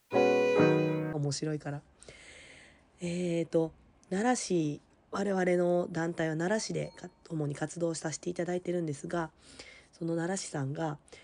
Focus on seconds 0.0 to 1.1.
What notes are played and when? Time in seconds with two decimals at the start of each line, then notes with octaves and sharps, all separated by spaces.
0.12 B2 G#3 C#4 F#4 B4
0.56 D#3 F#3 D#4 G#4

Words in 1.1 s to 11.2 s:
面白いから。えーと奈良市我々の団体は奈良市で主に活動させていただいてるんですがその奈良市さんが、